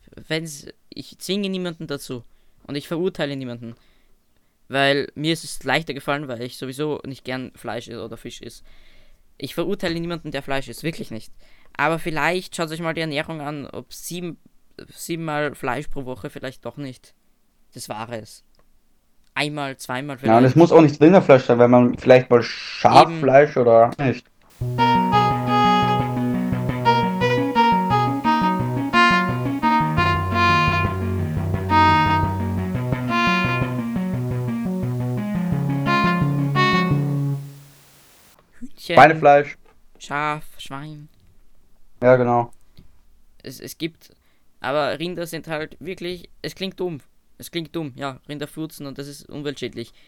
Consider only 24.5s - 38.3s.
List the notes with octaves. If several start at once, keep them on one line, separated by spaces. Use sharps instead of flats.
B2
B3 A#4
F#3
B2 G#4
B2
B3 G#4
F#3
B2
B2
B3
F#3
B2
B2
A#3 A#4
F#3
B2 B4
C#4
A#3 A#4
F#3
B2 G#4
C#4
A#3 D#4
F#3
B2
C#4
A#3 F4
F#3
B2
C#4
A#3 D#4
D#3
F#2 F4
F#2
A#3 F4
D#3
F#2
F#2
A#3
D#3
F#2
F#2
A#3 D#4
D#3
F#2
F#2
A#3
F#3
B2
B2
A#3 F4
F#3
B2
B2
A#3
F#3
B2
B2
A#3
F#3
B2
B2
G#3
F3
C#3
C#4
G#3 F4
F3
C#3
C#4
G#3 F#4
F3
C#3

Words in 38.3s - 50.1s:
Hühnchen, Schweinefleisch. Schaf, Schwein. Ja, genau. Es, es gibt, aber Rinder sind halt wirklich, es klingt dumm. Es klingt dumm, ja, Rinder furzen und das ist umweltschädlich.